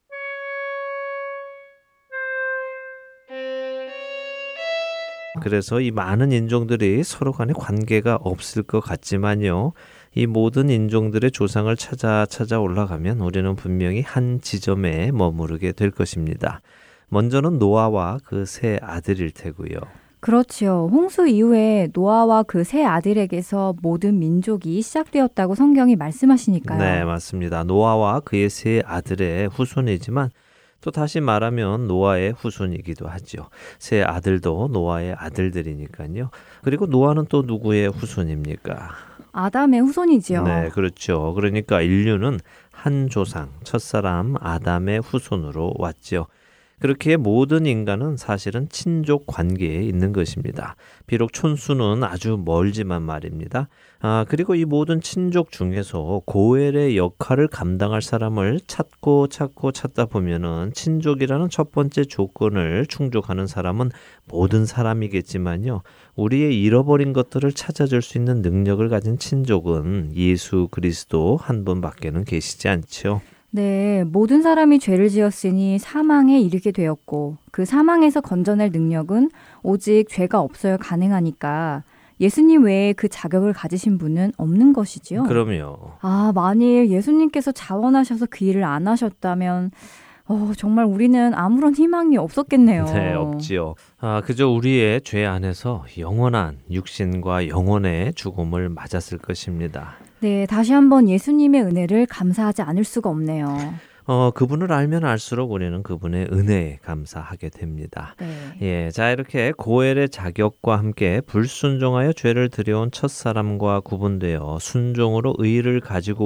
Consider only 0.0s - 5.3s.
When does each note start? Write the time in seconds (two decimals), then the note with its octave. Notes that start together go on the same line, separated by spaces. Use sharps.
0.12 C#5
2.12 C5
3.30 C4
3.90 C#5
4.58 E5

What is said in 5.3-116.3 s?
예, 그래서 이 많은 인종들이 서로 간에 관계가 없을 것 같지만요. 이 모든 인종들의 조상을 찾아 찾아 올라가면 우리는 분명히 한 지점에 머무르게 될 것입니다. 먼저는 노아와 그 세 아들일 테고요. 그렇지요. 홍수 이후에 노아와 그 세 아들에게서 모든 민족이 시작되었다고 성경이 말씀하시니까요. 네, 맞습니다. 노아와 그의 세 아들의 후손이지만 또 다시 말하면 노아의 후손이기도 하죠. 세 아들도 노아의 아들들이니까요. 그리고 노아는 또 누구의 후손입니까? 아담의 후손이지요. 네, 그렇죠. 그러니까 인류는 한 조상, 첫사람 아담의 후손으로 왔죠. 그렇게 모든 인간은 사실은 친족 관계에 있는 것입니다. 비록 촌수는 아주 멀지만 말입니다. 아, 그리고 이 모든 친족 중에서 고엘의 역할을 감당할 사람을 찾고 찾고 찾다 보면은 친족이라는 첫 번째 조건을 충족하는 사람은 모든 사람이겠지만요. 우리의 잃어버린 것들을 찾아줄 수 있는 능력을 가진 친족은 예수 그리스도 한 분밖에는 계시지 않죠. 네, 모든 사람이 죄를 지었으니 사망에 이르게 되었고 그 사망에서 건져낼 능력은 오직 죄가 없어야 가능하니까 예수님 외에 그 자격을 가지신 분은 없는 것이지요. 그럼요. 아, 만일 예수님께서 자원하셔서 그 일을 안 하셨다면 어, 정말 우리는 아무런 희망이 없었겠네요. 네, 없지요. 아, 그저 우리의 죄 안에서 영원한 육신과 영혼의 죽음을 맞았을 것입니다. 네, 다시 한번 예수님의 은혜를 감사하지 않을 수가 없네요. 어, 그분을 알면 알수록 우리는 그분의 은혜에 감사하게 됩니다. 네. 예, 자 이렇게 고엘의 자격과 함께 불순종하여 죄를 들여온 첫 사람과 구분되어 순종으로 의를 가지고